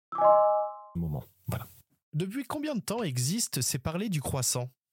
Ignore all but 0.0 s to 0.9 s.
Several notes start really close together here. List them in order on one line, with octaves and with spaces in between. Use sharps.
E6 D6 G#5 D#5 C6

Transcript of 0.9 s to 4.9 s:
moment. Voilà. Depuis combien de temps existent ces parlers du croissant?